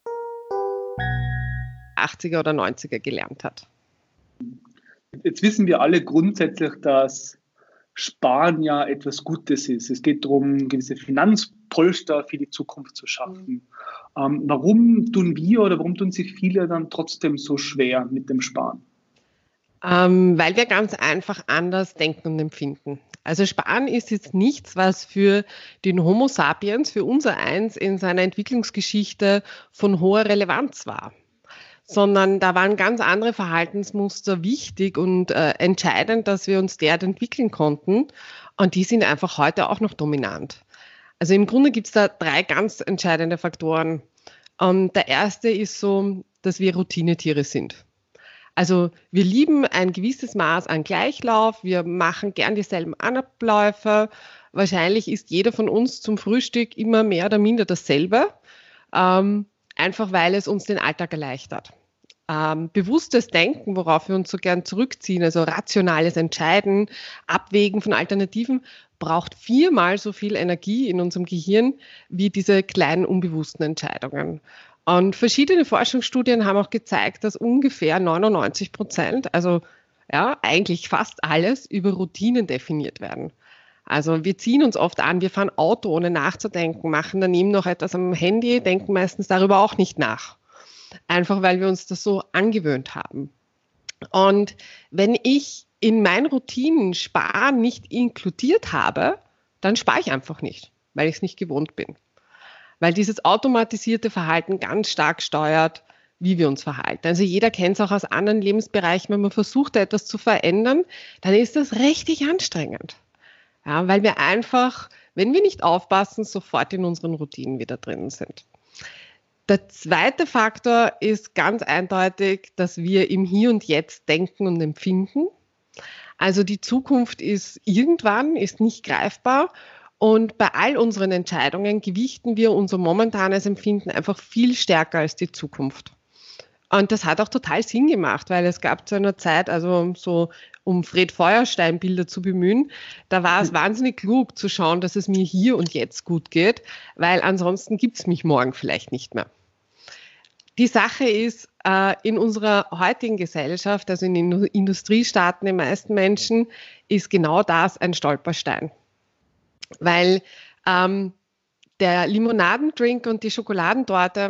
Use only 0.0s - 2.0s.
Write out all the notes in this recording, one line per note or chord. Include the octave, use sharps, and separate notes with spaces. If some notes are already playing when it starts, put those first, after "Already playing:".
A#4
G4 B4
B1 F#5 G#6 A#6